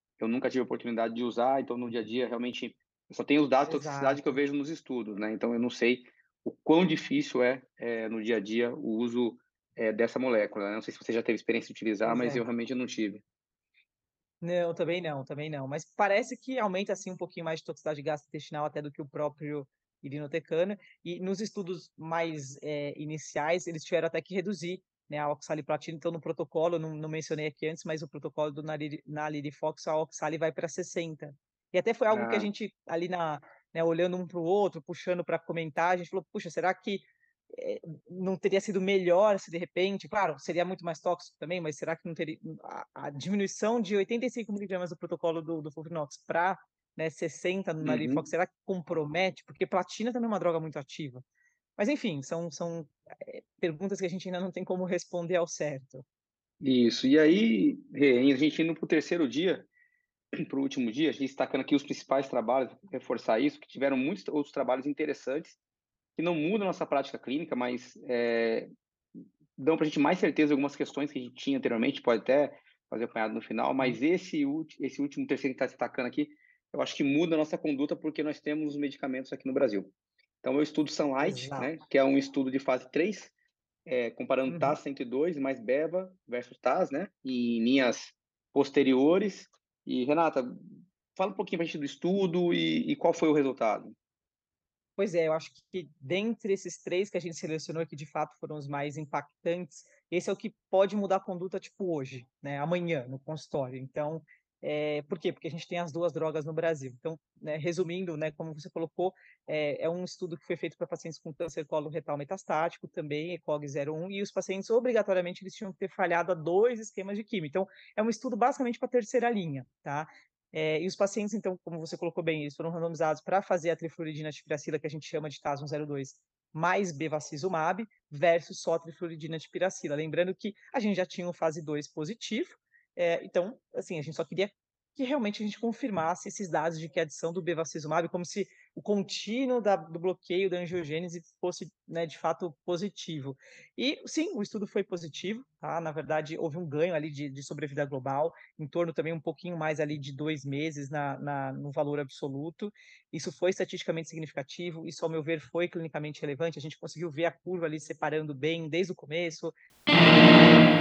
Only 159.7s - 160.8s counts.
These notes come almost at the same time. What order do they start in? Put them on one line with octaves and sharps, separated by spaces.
D4 E3 F3 D#4 A#3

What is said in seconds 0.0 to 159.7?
eu nunca tive a oportunidade de usar, então no dia a dia, realmente, eu só tenho os dados de toxicidade que eu vejo nos estudos, né? Então eu não sei o quão difícil é, é no dia a dia o uso é, dessa molécula. Né? Não sei se você já teve experiência de utilizar, mas eu realmente não tive. Não, também não, também não. Mas parece que aumenta assim um pouquinho mais de toxicidade gastrointestinal até do que o próprio irinotecano. E nos estudos mais é, iniciais, eles tiveram até que reduzir né, a oxaliplatina, então no protocolo, não, não mencionei aqui antes, mas o protocolo do Nalirifox, a oxali vai para 60. E até foi algo ah. que a ah. gente, ali na, né, olhando um para o outro, puxando para comentar, a gente falou, puxa, será que é, não teria sido melhor se de repente, claro, seria muito mais tóxico também, mas será que não teria, a, a diminuição de 85 miligramas do protocolo do, do Fulvinox para né, 60 no Nalirifox, uhum. será que compromete? Porque platina também é uma droga muito ativa. Mas, enfim, são, são é, perguntas que a gente ainda não tem como responder ao certo. Isso. E aí, a gente indo para o terceiro dia, para o último dia, a gente destacando aqui os principais trabalhos, reforçar isso, que tiveram muitos outros trabalhos interessantes, que não mudam a nossa prática clínica, mas é, dão para a gente mais certeza de algumas questões que a gente tinha anteriormente, pode até fazer apanhado no final, mas uhum. esse, esse último terceiro que está destacando aqui, eu acho que muda a nossa conduta porque nós temos os medicamentos aqui no Brasil. Então, eu estudo Sunlight, né, que é um estudo de fase 3, é, comparando uhum. TAS 102 mais BEVA versus TAS, né, em linhas posteriores. E, Renata, fala um pouquinho para a gente do estudo e, e, qual foi o resultado. Pois é, eu acho que dentre esses três que a gente selecionou, que de fato foram os mais impactantes, esse é o que pode mudar a conduta, tipo hoje, né, amanhã, no consultório. Então, É, por quê? Porque a gente tem as duas drogas no Brasil. Então, né, resumindo, né, como você colocou, é, é, um estudo que foi feito para pacientes com câncer coloretal metastático, também ECOG 01, e os pacientes, obrigatoriamente, eles tinham que ter falhado a dois esquemas de quimio. Então, é um estudo basicamente para terceira linha, tá? É, e os pacientes, então, como você colocou bem, eles foram randomizados para fazer a trifluoridina tifiracila, que a gente chama de TAS 102, mais bevacizumab, versus só trifluoridina tipiracila. Lembrando que a gente já tinha o fase 2 positivo, é, então, assim, a gente só queria que realmente a gente confirmasse esses dados de que a adição do bevacizumab, como se o contínuo da, do bloqueio da angiogênese fosse, né, de fato, positivo. E, sim, o estudo foi positivo, tá? Na verdade, houve um ganho ali de, de sobrevida global, em torno também um pouquinho mais ali de dois meses na, na, no valor absoluto. Isso foi estatisticamente significativo, isso, ao meu ver, foi clinicamente relevante. A gente conseguiu ver a curva ali separando bem desde o começo,